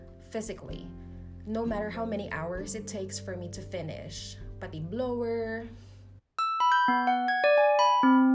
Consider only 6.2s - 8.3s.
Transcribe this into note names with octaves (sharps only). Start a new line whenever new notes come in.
E6
B5
G6
B3
F#5
G#6
D5
G#5
B5
C4